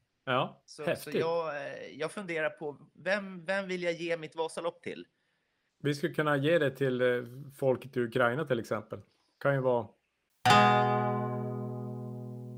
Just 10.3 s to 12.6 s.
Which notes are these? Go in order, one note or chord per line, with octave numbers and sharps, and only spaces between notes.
B2 G#3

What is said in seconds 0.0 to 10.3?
Ja, Så, häftigt. så jag, eh, jag funderar på, vem, vem vill jag ge mitt Vasalopp till? Vi skulle kunna ge det till eh, folket i Ukraina till exempel. Kan ju vara